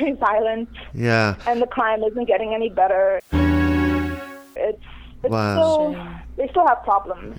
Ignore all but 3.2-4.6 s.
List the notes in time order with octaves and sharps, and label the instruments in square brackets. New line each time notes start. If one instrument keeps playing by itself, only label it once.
[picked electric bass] E2 [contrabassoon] G2 [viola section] C#4 F#4 C#5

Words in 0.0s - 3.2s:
very violent, Yeah. and the crime isn't getting any better.